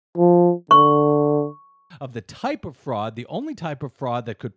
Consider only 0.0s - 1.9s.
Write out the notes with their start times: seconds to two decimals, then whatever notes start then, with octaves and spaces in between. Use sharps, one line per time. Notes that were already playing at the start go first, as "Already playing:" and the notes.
0.18 F3
0.71 D3 C#6